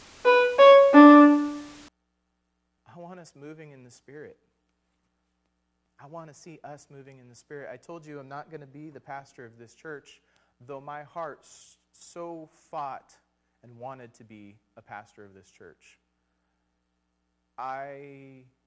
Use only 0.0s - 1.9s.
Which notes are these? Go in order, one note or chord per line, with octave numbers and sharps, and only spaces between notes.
B4
C#5
D4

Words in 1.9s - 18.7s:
I want us moving in the Spirit. I want to see us moving in the Spirit. I told you I'm not going to be the pastor of this church, though my heart so fought and wanted to be a pastor of this church. I